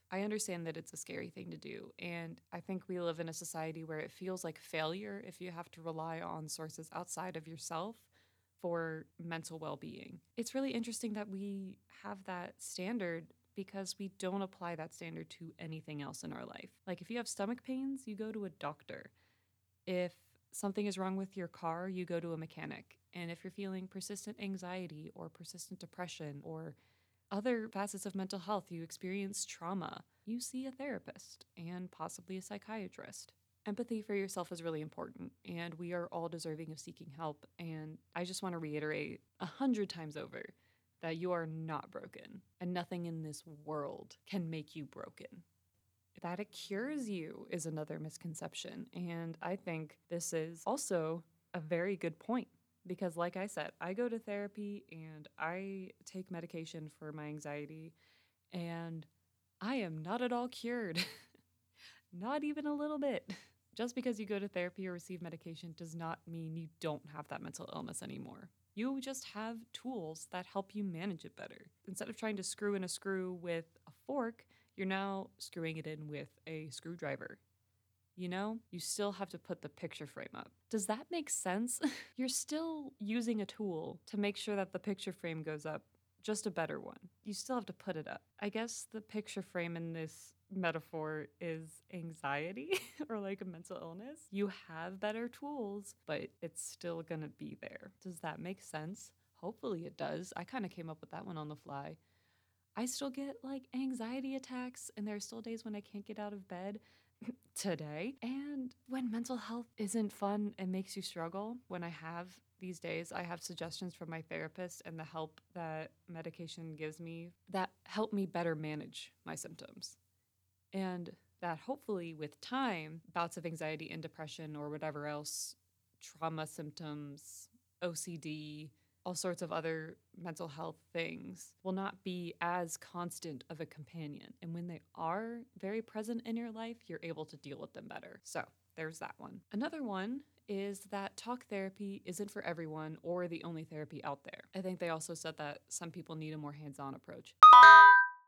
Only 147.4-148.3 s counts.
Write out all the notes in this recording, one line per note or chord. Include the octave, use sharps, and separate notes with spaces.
D#6
B5
G6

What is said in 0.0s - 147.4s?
I understand that it's a scary thing to do, and I think we live in a society where it feels like failure if you have to rely on sources outside of yourself for mental well being. It's really interesting that we have that standard because we don't apply that standard to anything else in our life. Like if you have stomach pains, you go to a doctor. If something is wrong with your car, you go to a mechanic. And if you're feeling persistent anxiety or persistent depression or other facets of mental health, you experience trauma, you see a therapist and possibly a psychiatrist. Empathy for yourself is really important, and we are all deserving of seeking help. And I just want to reiterate a hundred times over that you are not broken, and nothing in this world can make you broken. That it cures you is another misconception. And I think this is also a very good point because, like I said, I go to therapy and I take medication for my anxiety, and I am not at all cured. not even a little bit. Just because you go to therapy or receive medication does not mean you don't have that mental illness anymore. You just have tools that help you manage it better. Instead of trying to screw in a screw with a fork, you're now screwing it in with a screwdriver. You know, you still have to put the picture frame up. Does that make sense? you're still using a tool to make sure that the picture frame goes up, just a better one. You still have to put it up. I guess the picture frame in this metaphor is anxiety or like a mental illness, you have better tools, but it's still gonna be there. Does that make sense? Hopefully it does. I kind of came up with that one on the fly. I still get like anxiety attacks, and there are still days when I can't get out of bed today. And when mental health isn't fun and makes you struggle, when I have these days, I have suggestions from my therapist and the help that medication gives me that help me better manage my symptoms. And that hopefully with time, bouts of anxiety and depression or whatever else, trauma symptoms, OCD, all sorts of other mental health things will not be as constant of a companion. And when they are very present in your life, you're able to deal with them better. So there's that one. Another one is that talk therapy isn't for everyone or the only therapy out there. I think they also said that some people need a more hands on approach.